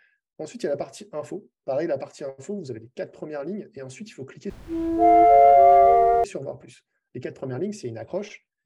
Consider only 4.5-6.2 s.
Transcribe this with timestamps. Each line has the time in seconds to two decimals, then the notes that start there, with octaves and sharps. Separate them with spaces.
4.67 E4
4.96 A4 F5
5.27 C#5
5.56 G4
5.84 A#4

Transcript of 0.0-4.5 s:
Ensuite, il y a la partie info. Pareil, la partie info, vous avez les quatre premières lignes et ensuite, il faut cliquer